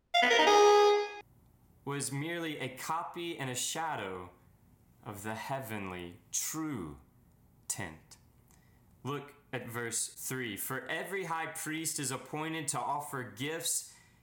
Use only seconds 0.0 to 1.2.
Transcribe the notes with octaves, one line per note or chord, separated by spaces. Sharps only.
F5
B3
A#4
D#4
G#4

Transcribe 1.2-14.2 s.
was merely a copy and a shadow of the heavenly, true tent. Look at verse 3 For every high priest is appointed to offer gifts